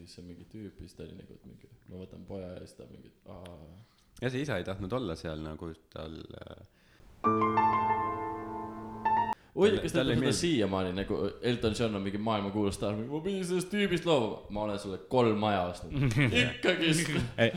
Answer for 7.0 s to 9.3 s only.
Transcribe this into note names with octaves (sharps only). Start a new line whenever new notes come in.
A2 D6
C6
A5
C6
A5
A5
A#5